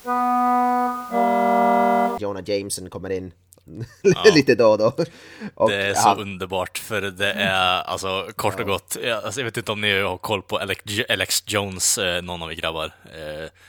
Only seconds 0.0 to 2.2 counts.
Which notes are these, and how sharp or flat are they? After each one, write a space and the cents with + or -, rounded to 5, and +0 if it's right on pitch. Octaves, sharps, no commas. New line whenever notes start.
B3 +0 B4 +0
G3 +0 A#3 +25 E5 +35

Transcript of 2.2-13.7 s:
Jonah Jameson kommer in ja. lite då och då. Och, det är så ja. underbart, för det är alltså kort och gott, alltså, jag vet inte om ni har koll på Alex, Alex Jones, eh, någon av er grabbar, eh,